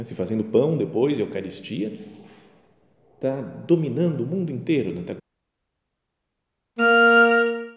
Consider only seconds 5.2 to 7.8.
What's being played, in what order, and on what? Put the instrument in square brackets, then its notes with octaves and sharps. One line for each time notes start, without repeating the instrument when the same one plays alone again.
[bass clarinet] A#3 [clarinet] A#4 [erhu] F6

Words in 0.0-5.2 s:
se fazendo pão depois, Eucaristia, está dominando o mundo inteiro, está né?